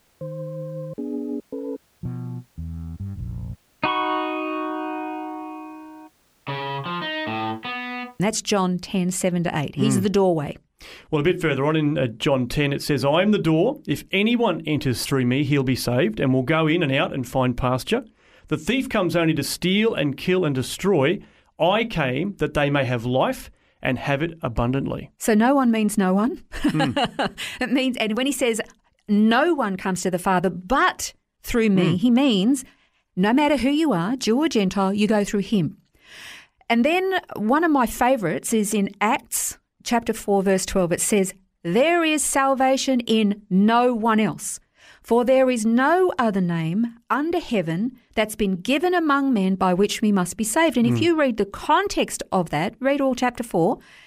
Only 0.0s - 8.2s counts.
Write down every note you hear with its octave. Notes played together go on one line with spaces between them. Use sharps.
D#3 C5
B3 D4 G#4
C#4 A4 B4
B2 F3
E2
G2
F1 A#1
D#4 F#4 B5 C#6
C#3
F3
D#4
A2
B3